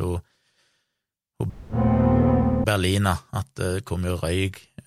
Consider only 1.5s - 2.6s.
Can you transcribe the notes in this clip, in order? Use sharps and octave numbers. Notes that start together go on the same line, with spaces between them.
A#1 D#2 A#2 A3 B3 C4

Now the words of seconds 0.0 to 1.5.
hun, hun